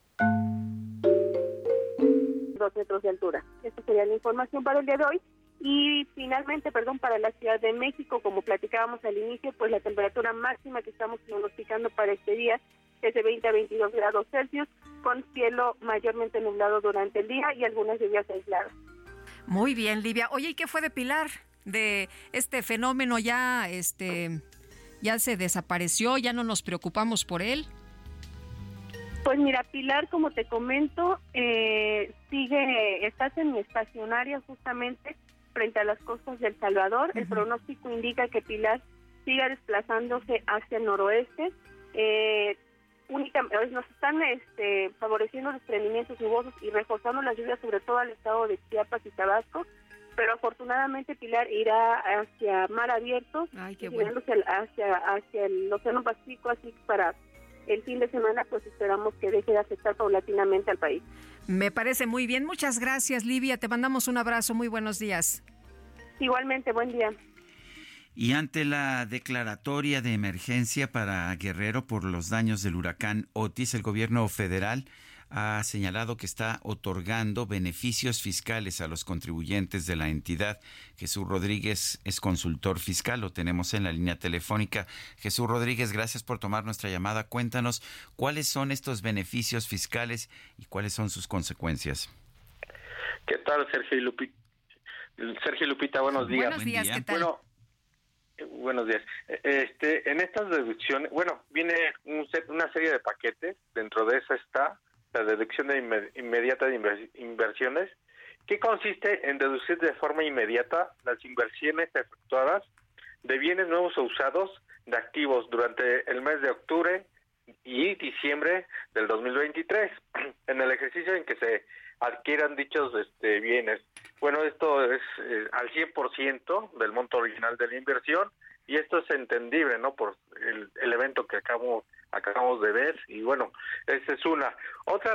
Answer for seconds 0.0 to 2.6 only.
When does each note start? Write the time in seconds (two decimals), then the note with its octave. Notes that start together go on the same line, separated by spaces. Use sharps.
0.19 G#2 A3 F5 F#6
1.04 F4 F#4 G#4 D5
1.34 C5
1.65 A#4 C5
1.98 C4 C#4 A4 B4